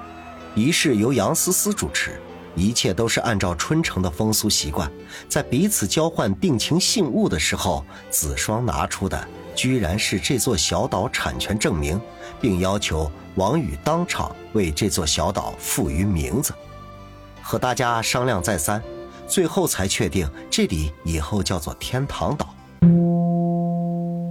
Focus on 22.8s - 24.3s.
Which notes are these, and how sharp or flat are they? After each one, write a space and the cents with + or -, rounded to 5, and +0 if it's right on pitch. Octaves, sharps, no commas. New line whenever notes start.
F3 -30